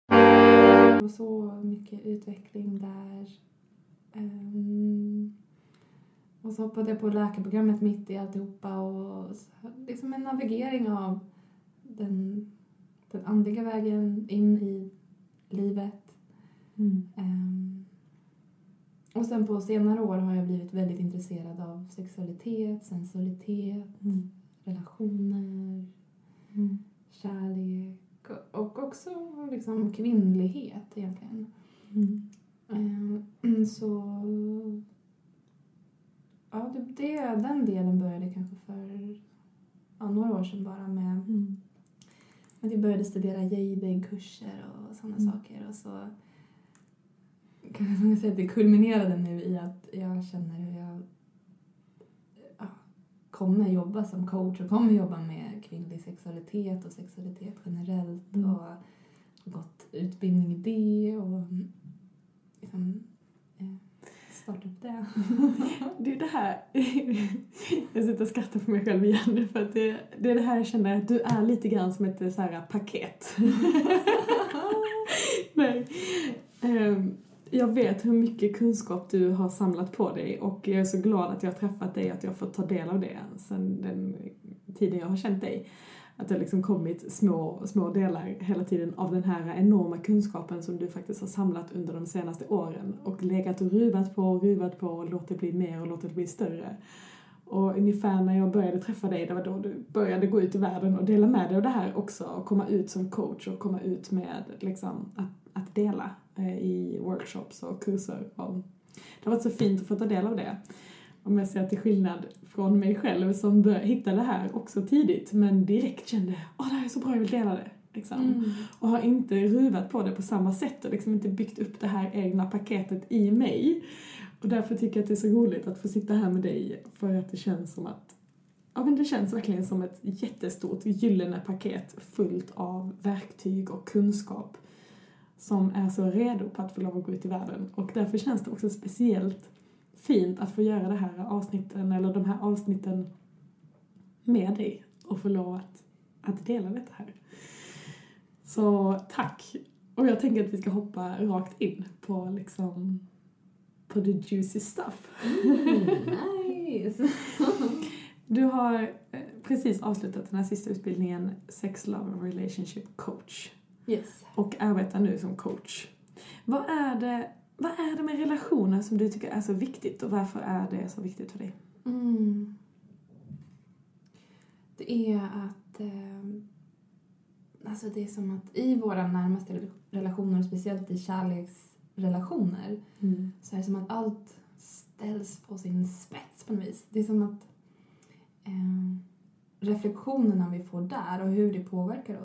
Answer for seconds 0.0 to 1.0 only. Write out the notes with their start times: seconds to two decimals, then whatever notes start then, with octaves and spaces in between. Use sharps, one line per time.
0.12 G2 A#3